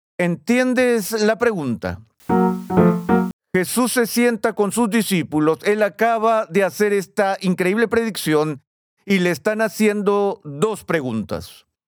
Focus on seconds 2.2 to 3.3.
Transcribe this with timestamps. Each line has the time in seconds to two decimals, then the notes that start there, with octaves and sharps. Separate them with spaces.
2.29 F#3 A#3
2.70 F#3
2.77 F3 A3
3.09 F#3 A#3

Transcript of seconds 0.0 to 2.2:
¿Entiendes la pregunta?